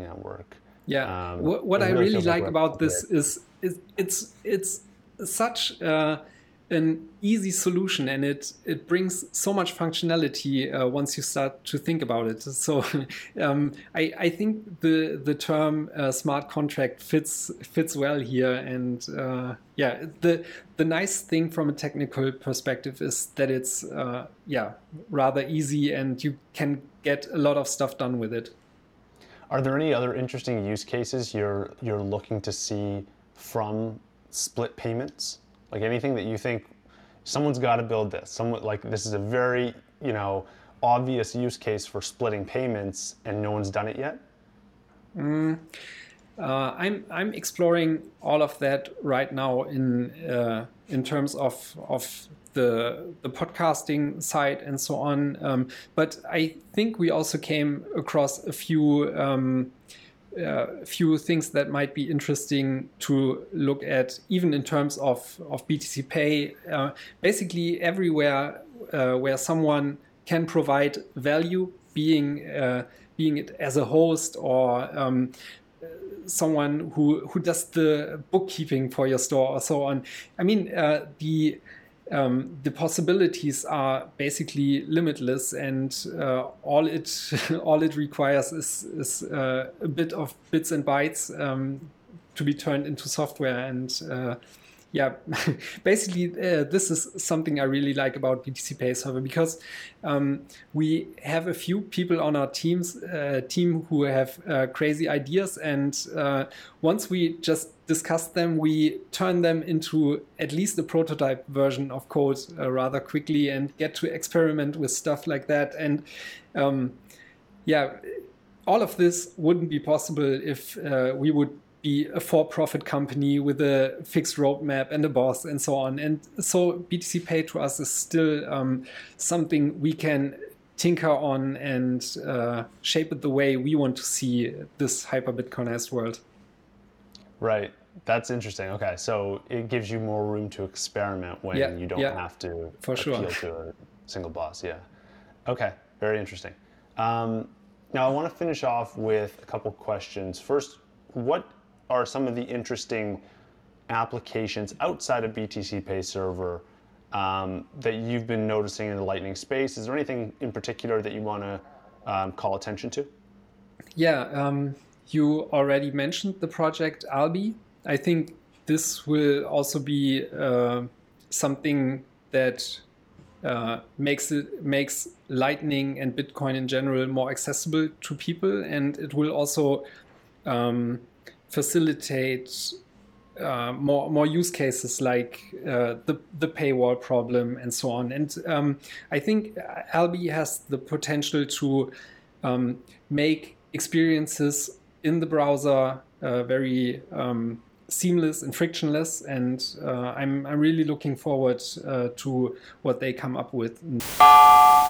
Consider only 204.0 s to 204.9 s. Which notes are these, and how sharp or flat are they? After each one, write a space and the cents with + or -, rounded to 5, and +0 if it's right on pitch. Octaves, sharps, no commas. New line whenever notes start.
F#5 -25 A5 -25 D6 +0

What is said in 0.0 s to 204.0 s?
Network. Yeah. Um, what, what I really like about this is, is it's it's such uh, an easy solution, and it it brings so much functionality uh, once you start to think about it. So um, I I think the the term uh, smart contract fits fits well here, and uh, yeah, the the nice thing from a technical perspective is that it's uh, yeah rather easy, and you can get a lot of stuff done with it. Are there any other interesting use cases you're you're looking to see from split payments? Like anything that you think someone's got to build this. Someone like this is a very you know obvious use case for splitting payments, and no one's done it yet. Mm, uh, I'm I'm exploring all of that right now in uh, in terms of of the the podcasting side and so on. Um, but I think we also came across a few um, uh, few things that might be interesting to look at, even in terms of, of BTCPay. Uh, basically, everywhere uh, where someone can provide value, being uh, being it as a host or um, someone who who does the bookkeeping for your store or so on. I mean, uh, the um, the possibilities are basically limitless, and uh, all it all it requires is is uh, a bit of bits and bytes um, to be turned into software and uh, yeah, basically, uh, this is something I really like about BTCPay Server because um, we have a few people on our teams uh, team who have uh, crazy ideas, and uh, once we just discuss them, we turn them into at least a prototype version of code uh, rather quickly and get to experiment with stuff like that. And um, yeah, all of this wouldn't be possible if uh, we would be a for-profit company with a fixed roadmap and a boss and so on. And so BTCPay to us is still um, something we can tinker on and uh, shape it the way we want to see this hyper Bitcoinized world. Right. That's interesting. Okay, so it gives you more room to experiment when yeah, you don't yeah, have to for appeal sure. to a single boss. Yeah. Okay. Very interesting. Um, now I want to finish off with a couple questions. First, what are some of the interesting applications outside of BTCPay Server um, that you've been noticing in the Lightning space? Is there anything in particular that you want to um, call attention to? Yeah, um, you already mentioned the project Alby. I think this will also be uh, something that uh, makes it makes Lightning and Bitcoin in general more accessible to people, and it will also um, facilitate uh, more more use cases like uh, the the paywall problem and so on. And um, I think Alby has the potential to um, make experiences in the browser uh, very um, seamless and frictionless. And uh, I'm I'm really looking forward uh, to what they come up with in